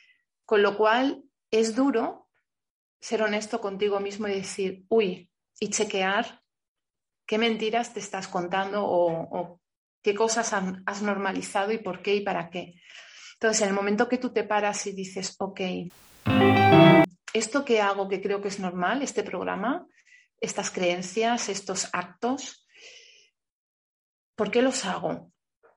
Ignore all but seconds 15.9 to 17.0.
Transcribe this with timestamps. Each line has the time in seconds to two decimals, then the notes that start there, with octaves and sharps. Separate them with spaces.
16.27 G#2 C4
16.41 G4
16.57 G5
16.72 D#3 F#3 E4 E5
16.86 E4